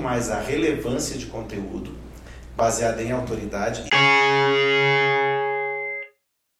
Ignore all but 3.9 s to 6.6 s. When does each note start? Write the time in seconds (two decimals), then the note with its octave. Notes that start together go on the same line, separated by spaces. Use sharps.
3.93 G#4 C#5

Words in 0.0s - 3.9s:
mais à relevância de conteúdo, baseada em autoridade.